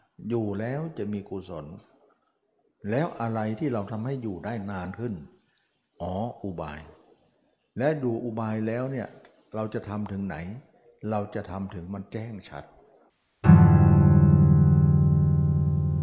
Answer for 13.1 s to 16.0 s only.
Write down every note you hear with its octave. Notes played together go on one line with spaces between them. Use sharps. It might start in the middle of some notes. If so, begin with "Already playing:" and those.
F2 G#2 D3 E3 F#3 G3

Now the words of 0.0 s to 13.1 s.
อยู่แล้วจะมีกุศลแล้วอะไรที่เราทำให้อยู่ได้นานขึ้นอ๋ออุบายและดูอุบายแล้วเนี่ยเราจะทำถึงไหนเราจะทำถึงมันแจ้งชัด